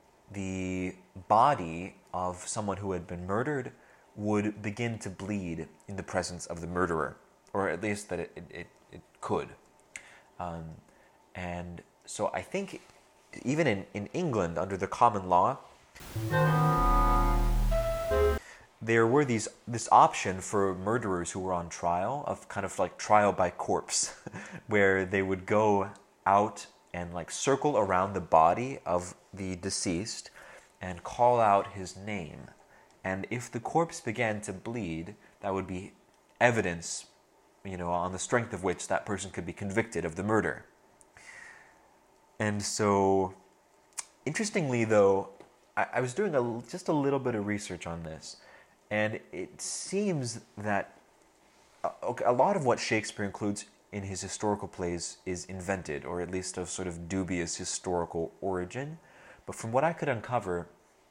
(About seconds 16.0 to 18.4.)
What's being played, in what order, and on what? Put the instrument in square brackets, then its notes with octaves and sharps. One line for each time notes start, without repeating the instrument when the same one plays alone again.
[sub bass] A2
[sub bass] D#3 [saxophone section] D4 F#4 C5
[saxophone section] F3 B3 C#4
[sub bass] D#1
[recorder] E5
[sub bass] D2 [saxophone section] C4 C5 [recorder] G#4